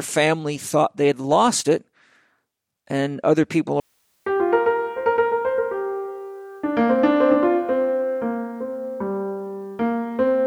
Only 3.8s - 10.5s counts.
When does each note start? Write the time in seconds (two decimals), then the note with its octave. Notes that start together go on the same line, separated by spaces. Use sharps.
4.26 G4
4.40 F4
4.53 A#4
4.66 A#4
4.96 C5
5.06 A#4
5.18 A#4
5.32 A#4
5.45 C5
5.58 A#4
5.71 G4
6.63 D4
6.77 A#3
6.89 C4
7.03 D4
7.20 C4
7.31 D4
7.43 F4
7.69 C4
8.22 A#3
8.60 C4
9.00 G3
9.79 A#3
10.19 C4